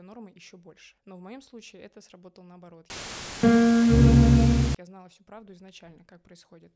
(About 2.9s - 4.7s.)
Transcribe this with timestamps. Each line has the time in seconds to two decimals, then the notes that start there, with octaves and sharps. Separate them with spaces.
3.43 A#3
3.86 C#2 C3